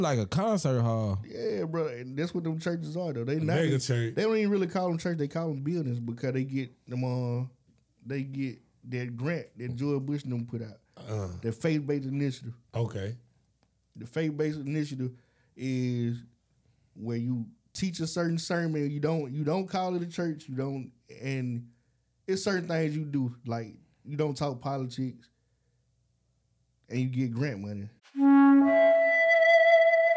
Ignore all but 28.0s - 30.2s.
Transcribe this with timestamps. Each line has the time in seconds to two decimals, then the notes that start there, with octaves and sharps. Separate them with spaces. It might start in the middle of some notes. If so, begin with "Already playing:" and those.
28.16 C#4
28.64 E5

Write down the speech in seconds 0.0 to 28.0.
like a concert hall. Yeah, bro, and that's what them churches are though. They not Mega church. They don't even really call them church. They call them buildings because they get them. Uh, they get that grant that George Bush and them put out. Uh, The faith based initiative. okay. The faith based initiative is where you teach a certain sermon. You don't you don't call it a church. You don't and it's certain things you do like you don't talk politics, and you get grant money